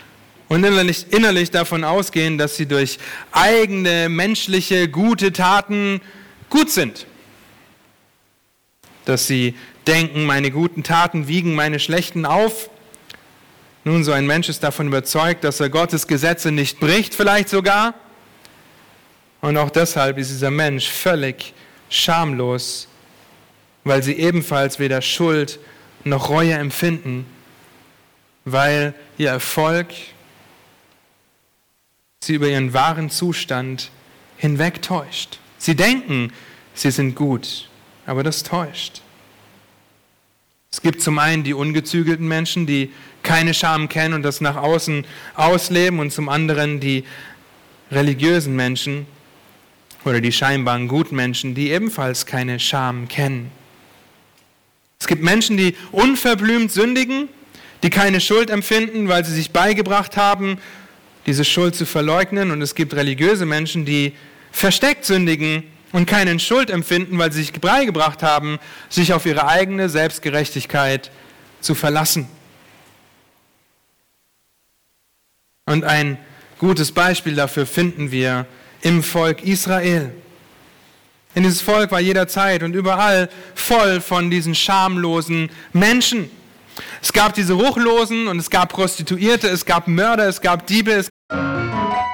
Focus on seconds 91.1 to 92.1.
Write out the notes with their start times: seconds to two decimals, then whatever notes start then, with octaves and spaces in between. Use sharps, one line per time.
91.30 G1 C#4 D#5 F6
91.55 A#2 C#7
91.72 G#3 A3 B5
91.91 F#5 B6